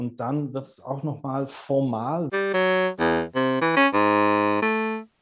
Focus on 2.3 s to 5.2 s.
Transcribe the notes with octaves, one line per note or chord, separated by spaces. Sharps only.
G3
F#3
E2
C3
E3
C#4
G#2
A3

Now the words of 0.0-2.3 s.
und dann wird es auch nochmal formal,